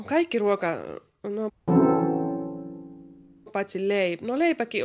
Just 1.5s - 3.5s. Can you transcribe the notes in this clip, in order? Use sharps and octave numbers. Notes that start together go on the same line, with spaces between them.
E3 F#3 C4 C#4 A4